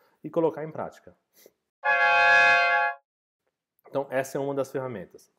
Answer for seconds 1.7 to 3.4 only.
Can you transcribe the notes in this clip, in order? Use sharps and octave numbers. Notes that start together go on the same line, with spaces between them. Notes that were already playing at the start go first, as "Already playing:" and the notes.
C5 C#5 F5 G#5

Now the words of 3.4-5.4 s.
Então, essa é uma das ferramentas.